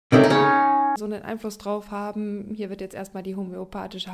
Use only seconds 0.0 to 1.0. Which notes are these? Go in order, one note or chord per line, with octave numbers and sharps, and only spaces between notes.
C3 D#3 A3 C#4
D#4
C#3 C#4